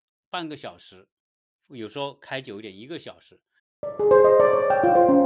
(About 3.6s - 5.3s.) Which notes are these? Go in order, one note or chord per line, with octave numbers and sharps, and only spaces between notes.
D5
G#4
C5
D#5
D5
C#5
G5
F4
C5
C#4